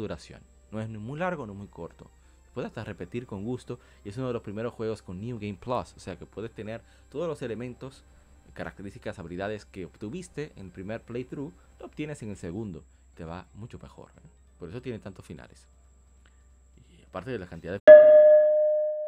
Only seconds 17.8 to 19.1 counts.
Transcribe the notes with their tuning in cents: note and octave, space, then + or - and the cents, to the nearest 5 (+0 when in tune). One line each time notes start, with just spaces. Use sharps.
D#5 -40